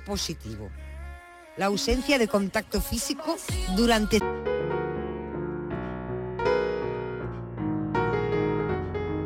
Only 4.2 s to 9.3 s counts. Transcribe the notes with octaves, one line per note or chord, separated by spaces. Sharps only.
D2 F#4 A#4
G#4 B4
D3 F3
F#4 A#4
D2
D3 F3
B1
B2
A#4
B1 G#4 B4
B2
A#1
G#2 D#3
A#1 F#4 A#4
G#4
G#2 D#3 G#4
G#4
F1 F#4
G#4
D#3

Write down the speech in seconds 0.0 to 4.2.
positivo. La ausencia de contacto físico durante